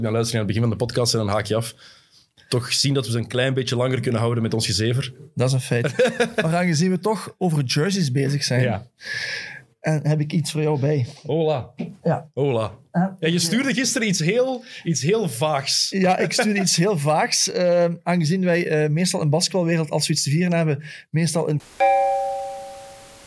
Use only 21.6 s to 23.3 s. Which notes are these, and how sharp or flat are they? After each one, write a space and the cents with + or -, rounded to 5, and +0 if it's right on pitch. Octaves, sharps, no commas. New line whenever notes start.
C#5 +0 G5 +0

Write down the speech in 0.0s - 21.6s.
Dan luisteren aan het begin van de podcast en dan haak je af. Toch zien dat we ze een klein beetje langer kunnen houden met ons gezever. Dat is een feit. maar aangezien we toch over jerseys bezig zijn, ja. en heb ik iets voor jou bij. Hola. Ja. Hola. Ja, je stuurde gisteren iets heel, iets heel vaags. Ja, ik stuurde iets heel vaags. Uh, aangezien wij uh, meestal in basketbalwereld, als we iets te vieren hebben, meestal een